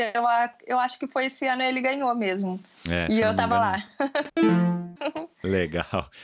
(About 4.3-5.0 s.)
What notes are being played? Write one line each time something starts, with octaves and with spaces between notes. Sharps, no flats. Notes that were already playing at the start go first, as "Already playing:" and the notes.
E4
A3
F3